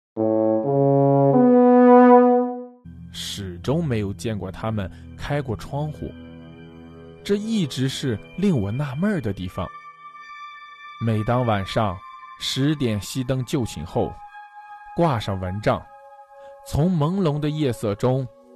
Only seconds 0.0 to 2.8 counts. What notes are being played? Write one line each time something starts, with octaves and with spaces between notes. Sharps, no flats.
A2
C#3
B3